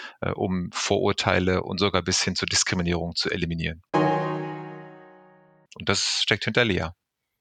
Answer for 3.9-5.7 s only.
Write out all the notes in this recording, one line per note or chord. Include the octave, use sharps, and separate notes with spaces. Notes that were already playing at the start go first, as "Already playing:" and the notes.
D#3 F#3 D#4 G#5 C6 C#6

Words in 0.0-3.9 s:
äh, um Vorurteile und sogar bis hin zur Diskriminierung zu eliminieren.